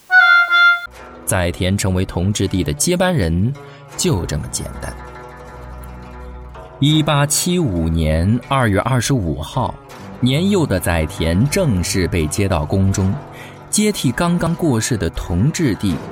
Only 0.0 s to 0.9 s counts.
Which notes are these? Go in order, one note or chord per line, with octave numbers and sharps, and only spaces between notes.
F#5
F5
F5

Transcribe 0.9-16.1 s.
载湉成为同治帝的接班人，就这么简单。一八七五年二月二十五号，年幼的载湉正式被接到宫中，接替刚刚过世的同治帝，